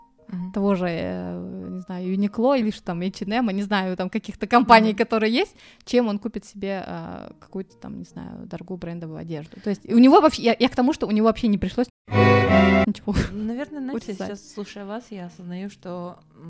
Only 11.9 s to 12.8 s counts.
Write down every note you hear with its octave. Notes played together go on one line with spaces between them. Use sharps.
G#2 C3 F#4 B4
F2 G3 C4 F#4 E5 F5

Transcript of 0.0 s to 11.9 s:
mm-hmm. того же, э, не знаю, Uniqlo или что там, H&M, не знаю, там каких-то компаний, mm-hmm. которые есть, чем он купит себе э, какую-то там, не знаю, дорогую брендовую одежду. То есть у него вообще, я, я к тому, что у него вообще не пришлось